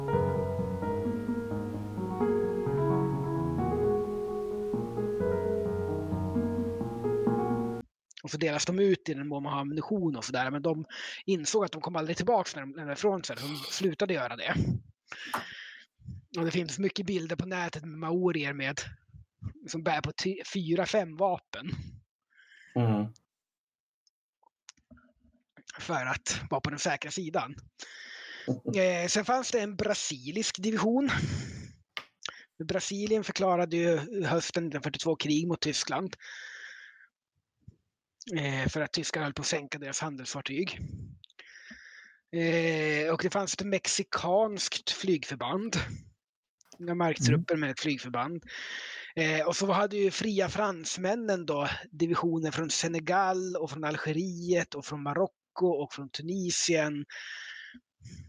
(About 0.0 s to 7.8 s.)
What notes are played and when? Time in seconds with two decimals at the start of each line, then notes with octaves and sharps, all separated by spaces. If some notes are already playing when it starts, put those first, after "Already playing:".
Already playing: C#3
0.08 A#4
0.13 F#2 B4
0.36 F#2
0.59 F#2
0.82 G#2 A#4
1.05 A#3
1.28 A#3
1.51 G#2
1.74 G#2
1.97 F#3
2.11 F#4
2.20 A#3 G#4
2.43 F#3
2.66 C#3
2.78 E4
2.90 F#3 F#4
3.12 C#3
3.24 E4
3.35 E2
3.58 A#2 F#4
3.72 G#4
3.81 G#3 F#4
4.04 G#3
4.28 G#3 F#4
4.51 G#3
4.74 A#2
4.97 G#3 G#4
5.20 F#2 B4
5.31 A#4
5.43 G#3
5.65 F#2
5.89 D#3
6.12 F#2
6.35 A#3
6.58 A#3
6.81 A#2
7.04 A#3 G#4
7.27 A#2
7.38 F#4
7.50 A#3